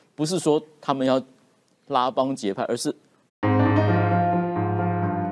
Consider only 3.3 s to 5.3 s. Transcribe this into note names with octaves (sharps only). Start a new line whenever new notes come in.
G#2 C4
D4
G#2
D#4
F3
F4
F3
F3
G#2
F3
G2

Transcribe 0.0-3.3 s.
不是说他们要拉帮结派，而是